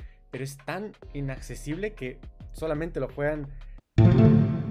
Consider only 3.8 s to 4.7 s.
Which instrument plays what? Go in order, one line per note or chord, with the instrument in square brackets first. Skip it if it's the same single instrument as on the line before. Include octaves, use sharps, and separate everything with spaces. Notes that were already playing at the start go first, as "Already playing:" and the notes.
[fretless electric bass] A2
F3
C3
A3
D3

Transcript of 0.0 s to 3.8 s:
pero es tan inaccesible que solamente lo juegan